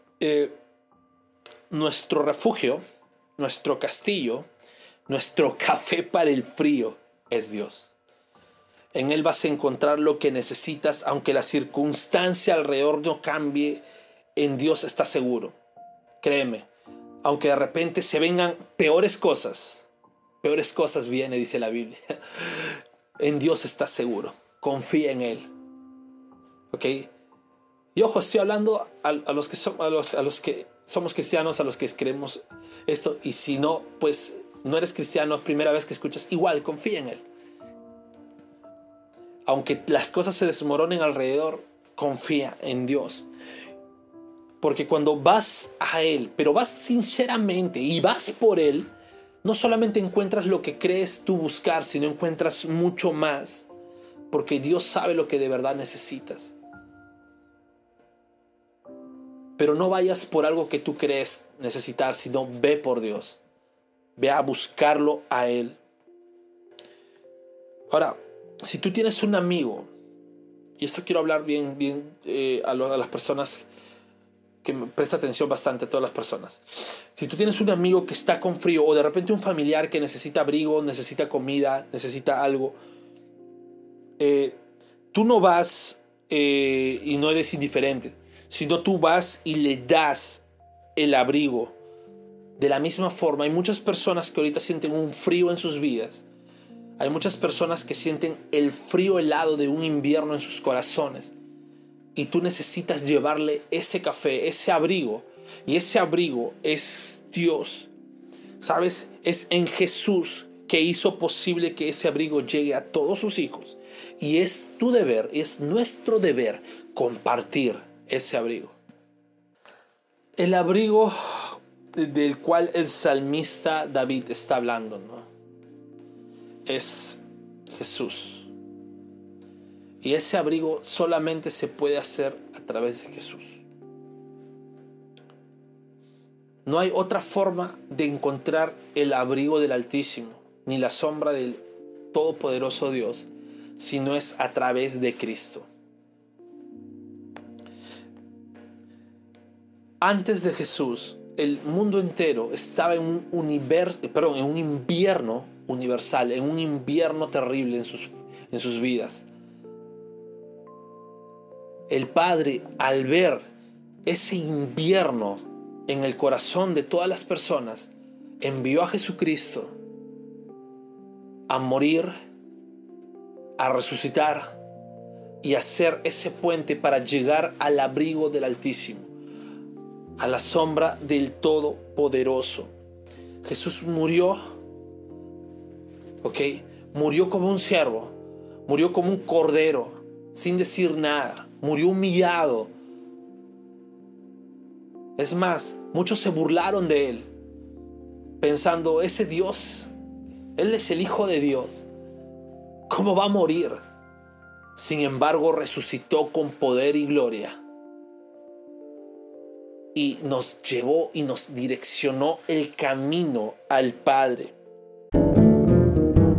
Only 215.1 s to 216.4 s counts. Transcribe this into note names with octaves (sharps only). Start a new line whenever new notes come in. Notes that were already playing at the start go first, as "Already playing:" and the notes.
F#1 C#3 E3 D4
D2 A2 E3 A3
E2 G2 B2 F3
D#2 D#3
G2 D#3 E3 G#3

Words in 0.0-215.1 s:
eh, nuestro refugio, nuestro castillo, nuestro café para el frío es Dios. En Él vas a encontrar lo que necesitas, aunque la circunstancia alrededor no cambie, en Dios estás seguro. Créeme, aunque de repente se vengan peores cosas, peores cosas viene, dice la Biblia. En Dios estás seguro. Confía en Él. ¿Ok? Y ojo, estoy hablando a, los que a los que somos cristianos, a los que creemos esto. Y si no, pues no eres cristiano, primera vez que escuchas, igual confía en Él. Aunque las cosas se desmoronen alrededor, confía en Dios. Porque cuando vas a Él, pero vas sinceramente y vas por Él, no solamente encuentras lo que crees tú buscar, sino encuentras mucho más. Porque Dios sabe lo que de verdad necesitas. Pero no vayas por algo que tú crees necesitar, sino ve por Dios. Ve a buscarlo a Él. Ahora, si tú tienes un amigo, y esto quiero hablar bien, bien eh, a, las personas que presta atención bastante a todas las personas. Si tú tienes un amigo que está con frío o de repente un familiar que necesita abrigo, necesita comida, necesita algo, eh, tú no vas eh, y no eres indiferente, sino tú vas y le das el abrigo. De la misma forma, hay muchas personas que ahorita sienten un frío en sus vidas. Hay muchas personas que sienten el frío helado de un invierno en sus corazones y tú necesitas llevarle ese café, ese abrigo. Y ese abrigo es Dios. ¿Sabes? Es en Jesús que hizo posible que ese abrigo llegue a todos sus hijos. Y es tu deber, es nuestro deber compartir ese abrigo. El abrigo del cual el salmista David está hablando, ¿no? Es Jesús. Y ese abrigo solamente se puede hacer a través de Jesús. No hay otra forma de encontrar el abrigo del Altísimo, ni la sombra del Todopoderoso Dios, si no es a través de Cristo. Antes de Jesús, el mundo entero estaba en un universo, perdón, en un invierno universal, en un invierno terrible en sus, en sus vidas. El Padre, al ver ese invierno en el corazón de todas las personas, envió a Jesucristo a morir, a resucitar y a hacer ese puente para llegar al abrigo del Altísimo, a la sombra del Todopoderoso. Jesús murió, ¿ok? Murió como un siervo, murió como un cordero, sin decir nada murió humillado. Es más, muchos se burlaron de él, pensando, ese Dios, Él es el Hijo de Dios, ¿cómo va a morir? Sin embargo, resucitó con poder y gloria. Y nos llevó y nos direccionó el camino al Padre.